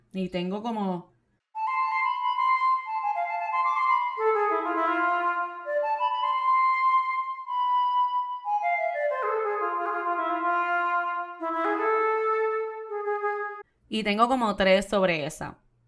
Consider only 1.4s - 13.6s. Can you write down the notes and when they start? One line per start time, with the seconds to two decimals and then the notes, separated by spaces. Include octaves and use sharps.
1.55 A5
1.67 C6
1.80 A5
1.91 C6
2.03 B5
2.21 B5
2.36 C6
2.53 C6
2.86 A5
3.02 G#5
3.15 F5
3.27 A5
3.39 A5
3.52 C6
3.64 D6
3.76 C6
3.89 B5
4.17 A4
4.34 G#4
4.50 E4
4.63 F4
4.75 E4
4.87 F4
5.65 D5
5.82 A5
5.99 B5
6.11 B5
6.22 C6
6.34 C6
7.46 B5
8.44 G#5
8.61 F5
8.77 E5
8.93 D5
9.10 C5
9.22 G#4
9.27 A4
9.43 G#4
9.60 F4
9.76 F4
9.85 G#4
9.92 F4
10.04 F4
10.17 E4
10.29 F4
10.42 F4
11.39 E4
11.53 E4
11.64 G#4
11.77 A4
12.88 G#4
13.04 G#4
13.21 G#4